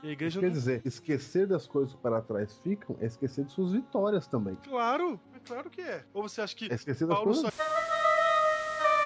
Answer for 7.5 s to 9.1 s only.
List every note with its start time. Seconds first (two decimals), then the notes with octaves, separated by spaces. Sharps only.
7.59 D#5
7.75 E5
7.90 D#5
8.04 E5
8.18 D#5
8.79 D#5
8.84 D5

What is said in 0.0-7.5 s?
E a igreja Quer não dizer, esquecer das coisas que para trás ficam é esquecer de suas vitórias também. Claro, claro que é. Ou você acha que esquecer Paulo só